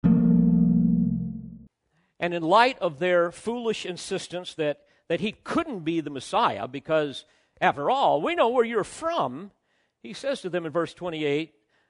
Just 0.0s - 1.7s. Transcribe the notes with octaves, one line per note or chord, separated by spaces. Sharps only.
C2 F3 A3 A#3